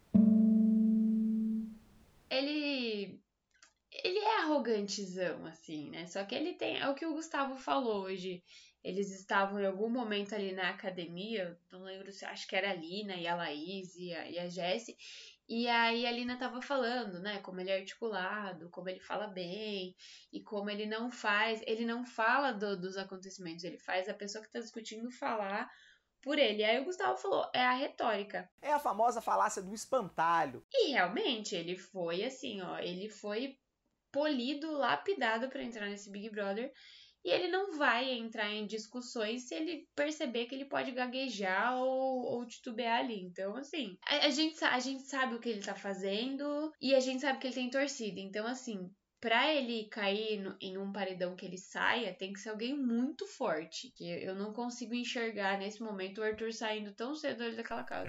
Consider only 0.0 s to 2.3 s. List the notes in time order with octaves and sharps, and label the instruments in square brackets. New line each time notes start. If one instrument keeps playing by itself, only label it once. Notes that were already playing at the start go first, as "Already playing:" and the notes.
[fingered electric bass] G3 A3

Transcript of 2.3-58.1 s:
Ele. Ele é arrogantezão, assim, né? Só que ele tem. É o que o Gustavo falou hoje. Eles estavam em algum momento ali na academia, não lembro se acho que era a Lina e a Laís e a, e a Jessie. E aí a Lina tava falando, né? Como ele é articulado, como ele fala bem, e como ele não faz. Ele não fala do- dos acontecimentos, ele faz a pessoa que tá discutindo falar por ele. Aí o Gustavo falou, é a retórica. É a famosa falácia do espantalho. E realmente, ele foi assim, ó, ele foi polido, lapidado pra entrar nesse Big Brother. E ele não vai entrar em discussões se ele perceber que ele pode gaguejar ou, ou titubear ali. Então, assim, a, a gente, a gente sabe o que ele tá fazendo e a gente sabe que ele tem torcida. Então, assim, pra ele cair no- em um paredão que ele saia, tem que ser alguém muito forte. Que eu não consigo enxergar nesse momento o Arthur saindo tão cedo ali daquela casa.